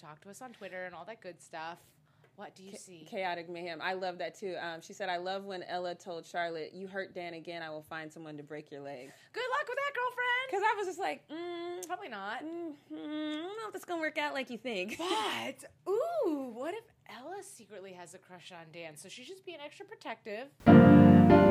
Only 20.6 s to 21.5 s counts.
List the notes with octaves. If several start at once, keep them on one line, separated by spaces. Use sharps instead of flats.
G2 D3 F3 A#3
G3 D4 F4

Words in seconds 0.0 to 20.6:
talk to us on Twitter and all that good stuff. What do you see? Chaotic mayhem. I love that too. Um, she said, "I love when Ella told Charlotte, you hurt Dan again. I will find someone to break your leg." Good luck with that, girlfriend. Because I was just like, mm, Probably not. mm, I don't know if it's gonna work out like you think. But, ooh, what if Ella secretly has a crush on Dan? So she's just being extra protective.